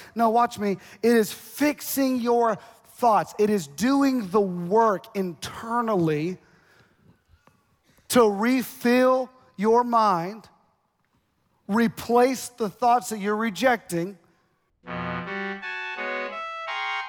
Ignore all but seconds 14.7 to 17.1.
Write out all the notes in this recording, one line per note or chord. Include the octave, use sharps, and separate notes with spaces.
F2 B2
G3 F#4
F#4 G#5 A5
G#3 B3 F#4 C#5
E5
G#4 F5 G5 A#5 C6 C#6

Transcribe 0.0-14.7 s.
No, watch me. It is fixing your thoughts. It is doing the work internally to refill your mind, replace the thoughts that you're rejecting,